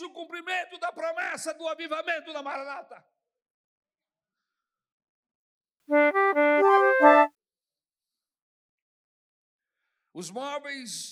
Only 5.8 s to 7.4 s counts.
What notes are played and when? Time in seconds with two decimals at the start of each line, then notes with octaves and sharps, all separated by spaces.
5.90 D4
6.12 G4
6.34 D4
6.57 G4 A5
6.68 G5 C6
6.79 C5
7.01 D4 E5 A5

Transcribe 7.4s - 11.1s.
Os móveis